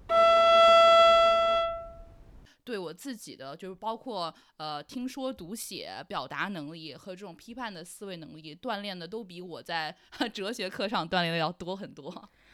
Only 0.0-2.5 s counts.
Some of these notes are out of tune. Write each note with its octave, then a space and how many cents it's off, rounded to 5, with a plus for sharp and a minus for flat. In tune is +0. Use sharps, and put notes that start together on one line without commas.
E5 +25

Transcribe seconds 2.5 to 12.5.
对我自己的就是包括呃听说读写表达能力和这种批判的思维能力锻炼的都比我在哲学课上锻炼的要多很多。